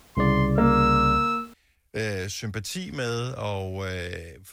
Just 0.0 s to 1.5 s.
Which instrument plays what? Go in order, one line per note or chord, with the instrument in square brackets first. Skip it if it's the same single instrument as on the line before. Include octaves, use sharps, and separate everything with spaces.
[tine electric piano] C2 C#3 D5 [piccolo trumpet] C6
[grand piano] A#3 [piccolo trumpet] E6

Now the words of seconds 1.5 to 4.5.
øh, sympati med og øh,